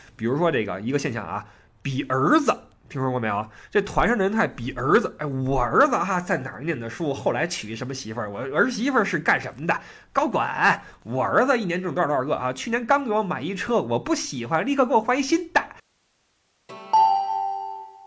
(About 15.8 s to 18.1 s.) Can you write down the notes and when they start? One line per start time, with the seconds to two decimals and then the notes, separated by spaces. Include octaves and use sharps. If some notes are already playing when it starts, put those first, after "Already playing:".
16.69 G3 A3 A4
16.93 G4 G5 A5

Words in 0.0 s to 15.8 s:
比如说这个一个现象啊，比儿子。听说过没有？这团上的人太比儿子，哎，我儿子哈在哪儿念的书？后来娶什么媳妇儿？我儿媳妇儿是干什么的？高管。我儿子一年挣多少多少个啊？去年刚给我买一车，我不喜欢，立刻给我换一新的。